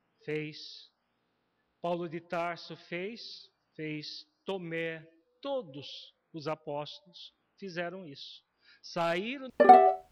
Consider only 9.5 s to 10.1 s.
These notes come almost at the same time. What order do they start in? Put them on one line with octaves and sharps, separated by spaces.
D5 G4 F#5 E5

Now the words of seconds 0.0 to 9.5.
Fez. Paulo de Tarso fez? Fez. Tomé, todos os apóstolos fizeram isso. Saíram